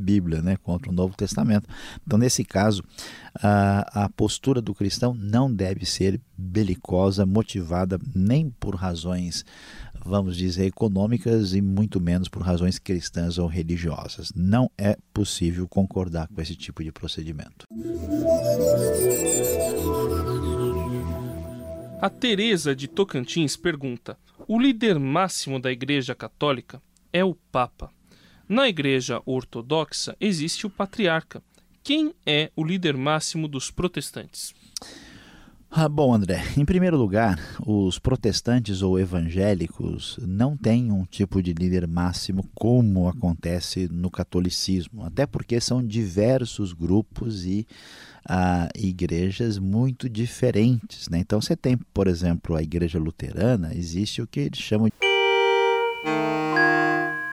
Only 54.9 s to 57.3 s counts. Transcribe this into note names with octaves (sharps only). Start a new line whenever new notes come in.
G4 A#4 D7 F#7
D#3 A3
F4 C6 G#6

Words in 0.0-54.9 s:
Bíblia, né, contra o Novo Testamento. Então, nesse caso, a, a postura do cristão não deve ser belicosa, motivada nem por razões vamos dizer, econômicas e muito menos por razões cristãs ou religiosas. Não é possível concordar com esse tipo de procedimento. A Teresa de Tocantins pergunta: O líder máximo da Igreja Católica é o Papa. Na Igreja Ortodoxa existe o patriarca. Quem é o líder máximo dos protestantes? Ah, bom, André, em primeiro lugar, os protestantes ou evangélicos não têm um tipo de líder máximo como acontece no catolicismo, até porque são diversos grupos e ah, igrejas muito diferentes. Né? Então, você tem, por exemplo, a igreja luterana, existe o que eles chamam